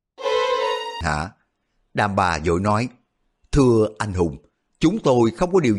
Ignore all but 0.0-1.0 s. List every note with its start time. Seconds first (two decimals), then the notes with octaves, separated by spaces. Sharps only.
0.21 A4 B4 C5
0.63 A#5